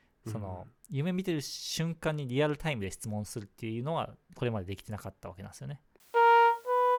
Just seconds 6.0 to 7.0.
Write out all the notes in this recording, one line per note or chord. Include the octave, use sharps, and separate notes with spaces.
A#4
B4